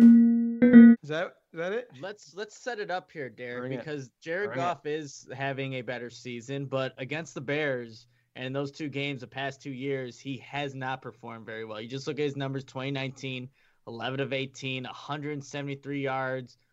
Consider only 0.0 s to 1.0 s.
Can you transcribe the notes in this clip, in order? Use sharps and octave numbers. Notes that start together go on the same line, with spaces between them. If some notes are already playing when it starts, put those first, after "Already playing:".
Already playing: A#3
B3
A#3